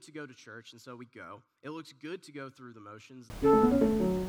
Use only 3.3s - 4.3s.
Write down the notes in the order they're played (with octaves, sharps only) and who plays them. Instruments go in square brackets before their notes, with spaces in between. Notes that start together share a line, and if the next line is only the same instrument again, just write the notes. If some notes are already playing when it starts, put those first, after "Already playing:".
[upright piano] C#3 [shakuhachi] A4
[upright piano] A3
B3
C#4
A3
F#3